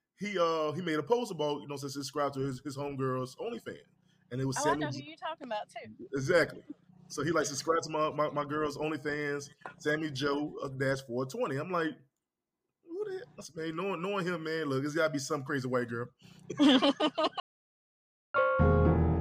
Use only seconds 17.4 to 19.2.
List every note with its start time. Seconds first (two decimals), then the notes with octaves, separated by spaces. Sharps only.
18.34 C5 D5 C#6 F6
18.59 E1 D#2 B2 G#3
18.85 D#1 A#2 E3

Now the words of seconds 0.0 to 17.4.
He uh he made a post about you know to subscribe to his his homegirls OnlyFans, and it was Oh, I know who you're talking about too. exactly. So he like subscribe to my my, my girls OnlyFans, SammyJo uh, dash four twenty. I'm like, who the hell? I said, man, knowing knowing him, man, look, it's gotta be some crazy white girl.